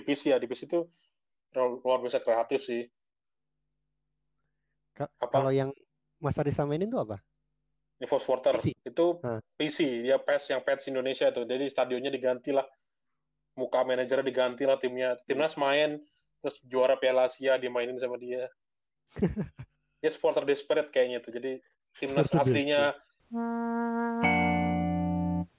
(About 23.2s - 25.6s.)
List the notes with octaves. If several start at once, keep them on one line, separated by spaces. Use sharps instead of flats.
A#3
F2 D4 F#5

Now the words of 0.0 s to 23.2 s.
PC ya. Di PC itu luar biasa kreatif sih. Ka apa? Kalau yang Mas Arisa mainin tuh apa? Ini Force Porter. PC. Itu hmm. PC, dia patch yang patch Indonesia tuh. Jadi stadionnya diganti lah. Muka manajernya diganti lah timnya. Timnas main, terus juara Piala Asia dimainin sama dia. ya supporter desperate kayaknya tuh. Jadi timnas aslinya